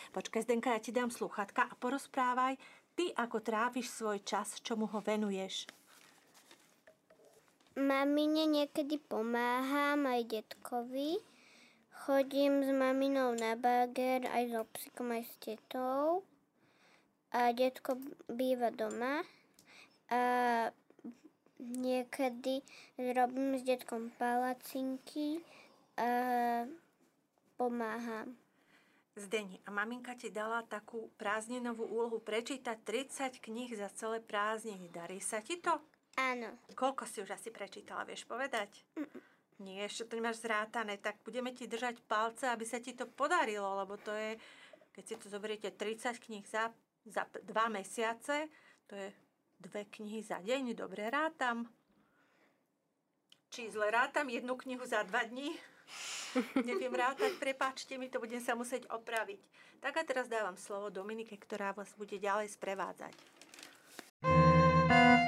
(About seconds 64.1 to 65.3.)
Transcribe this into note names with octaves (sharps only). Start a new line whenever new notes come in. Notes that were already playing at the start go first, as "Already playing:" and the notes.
E2 D#3 C5
B3 F5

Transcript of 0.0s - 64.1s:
Počkaj, Zdenka, ja ti dám sluchatka a porozprávaj ty, ako tráviš svoj čas, čomu ho venuješ. Mamine niekedy pomáham, aj detkovi. Chodím s maminou na bager, aj s obsikom, aj s tetou. A detko býva doma. A niekedy robím s detkom palacinky a pomáham. Zdeni, a maminka ti dala takú prázdninovú úlohu prečítať 30 kníh za celé prázdniny. Darí sa ti to? Áno. Koľko si už asi prečítala, vieš povedať? Mm-mm. Nie, ešte to nemáš zrátané, tak budeme ti držať palce, aby sa ti to podarilo, lebo to je, keď si to zoberiete 30 kníh za, za dva mesiace, to je dve knihy za deň, dobre rátam. Či zle rátam jednu knihu za dva dní? Neviem rátať, prepáčte mi, to budem sa musieť opraviť. Tak a teraz dávam slovo Dominike, ktorá vás bude ďalej sprevádzať.